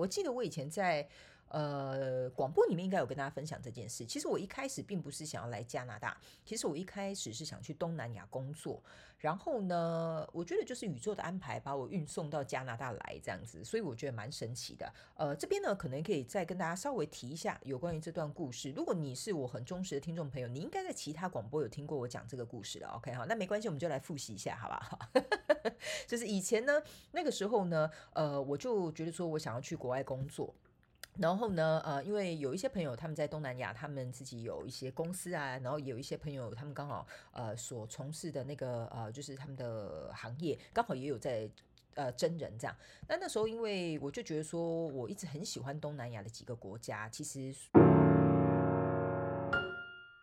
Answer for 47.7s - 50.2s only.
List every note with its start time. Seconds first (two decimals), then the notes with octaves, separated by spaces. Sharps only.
47.74 F#2 A#2 D#3 F#3 A3
49.53 F6